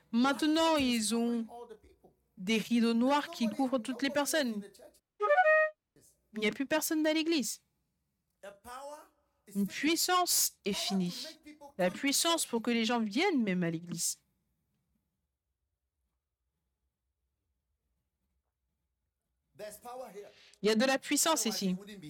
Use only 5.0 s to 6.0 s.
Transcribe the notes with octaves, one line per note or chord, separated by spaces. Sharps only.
G#4
D5
F#5
D#5